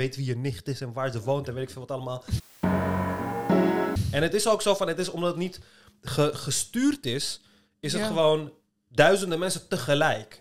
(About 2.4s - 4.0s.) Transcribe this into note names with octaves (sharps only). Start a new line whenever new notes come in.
F#1 C#2 F#2
A#2
F#3 G#3 C#4 E4